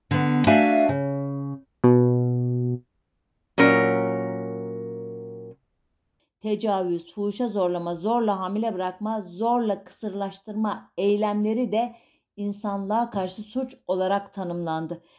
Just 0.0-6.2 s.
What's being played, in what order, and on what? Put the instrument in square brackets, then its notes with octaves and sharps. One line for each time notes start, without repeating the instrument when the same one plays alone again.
[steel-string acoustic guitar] D3 B3
A3 D4 F#4 E5 F5 G#5
C#3
[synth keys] B2
[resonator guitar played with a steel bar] A#2 F#3 C#4 A#4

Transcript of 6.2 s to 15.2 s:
tecavüz, fuhuşa zorlama, zorla hamile bırakma, zorla kısırlaştırma eylemleri de insanlığa karşı suç olarak tanımlandı.